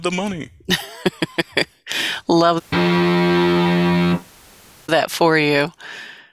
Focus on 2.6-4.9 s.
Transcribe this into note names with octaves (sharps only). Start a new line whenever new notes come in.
F2 F3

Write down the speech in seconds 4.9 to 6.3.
that for you.